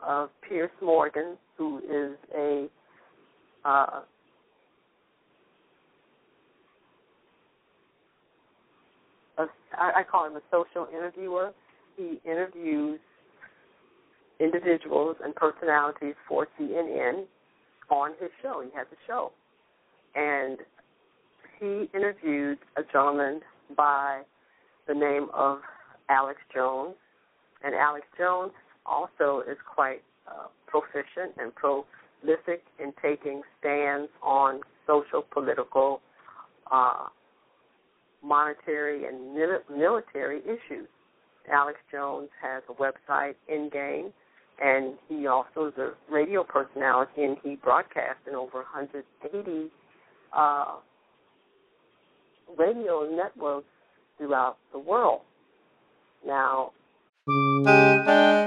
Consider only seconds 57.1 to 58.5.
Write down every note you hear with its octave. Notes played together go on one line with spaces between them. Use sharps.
C#3 D6
G#3 G4 D#7
G#3 D4 G5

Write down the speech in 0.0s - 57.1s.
of Piers Morgan, who is a uh, a, I call him a social interviewer. He interviews individuals and personalities for CNN on his show. He has a show. And he interviewed a gentleman by the name of Alex Jones. And Alex Jones also is quite uh, proficient and prolific in taking stands on social, political, uh, monetary, and military issues. Alex Jones has a website, Endgame, and he also is a radio personality, and he broadcasts in over 180 uh, radio networks throughout the world. Now,